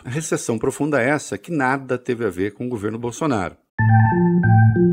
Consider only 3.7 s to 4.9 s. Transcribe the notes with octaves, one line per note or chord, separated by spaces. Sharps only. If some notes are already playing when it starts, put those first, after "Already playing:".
A2 A5
G5
A5
F3
A2 G5
F3